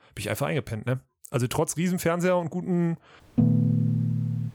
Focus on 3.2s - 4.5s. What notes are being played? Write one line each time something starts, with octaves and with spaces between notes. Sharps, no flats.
A#2 D#3 A3 B3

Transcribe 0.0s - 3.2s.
Bin ich einfach eingepennt, ne? Also trotz Riesenfernseher und guten,